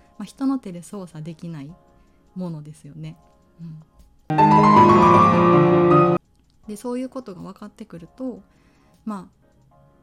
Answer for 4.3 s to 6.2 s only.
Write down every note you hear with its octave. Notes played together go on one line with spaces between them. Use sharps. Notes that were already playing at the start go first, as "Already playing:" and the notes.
Already playing: D#3
G#3 A5
B5
G#3
C6
A#2 B5
C#6
F3
D6
A#2 D6
F3
D3
F3
D3 D#6